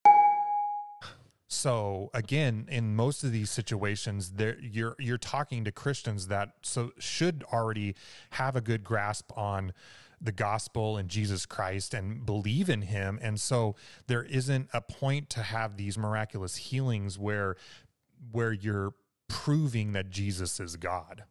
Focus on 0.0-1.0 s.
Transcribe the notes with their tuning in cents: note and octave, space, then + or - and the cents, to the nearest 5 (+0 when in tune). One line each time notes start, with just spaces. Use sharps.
G#5 -10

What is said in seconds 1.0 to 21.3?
So again, in most of these situations, there you're you're talking to Christians that so should already have a good grasp on the gospel and Jesus Christ and believe in him. And so there isn't a point to have these miraculous healings where where you're proving that Jesus is God.